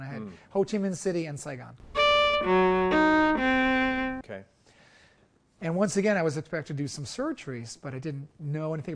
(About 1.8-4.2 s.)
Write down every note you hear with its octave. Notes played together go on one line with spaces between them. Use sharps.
D5
F#3
D#4
C4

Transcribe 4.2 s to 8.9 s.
Okay. And once again, I was expected to do some surgeries, but I didn't know anything